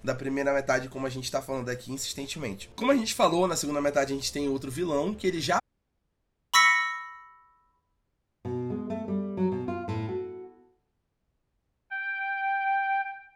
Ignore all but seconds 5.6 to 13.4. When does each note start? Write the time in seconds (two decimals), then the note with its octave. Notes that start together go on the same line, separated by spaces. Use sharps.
6.54 B5 C#6 E6 A#6 B6 C#7
8.45 B2
8.70 G#3
8.90 A3
9.08 G3
9.37 F#3
9.52 B2
9.68 F4
9.88 A2
10.09 F#4
11.91 G5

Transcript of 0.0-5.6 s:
Da primeira metade, como a gente tá falando aqui insistentemente. Como a gente falou, na segunda metade a gente tem outro vilão, que ele já